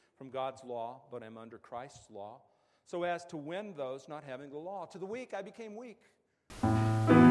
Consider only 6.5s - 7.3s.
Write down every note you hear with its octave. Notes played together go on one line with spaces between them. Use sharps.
A2
E3 B3 E4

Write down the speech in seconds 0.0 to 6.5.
from God's law, but am under Christ's law, so as to win those not having the law. To the weak, I became weak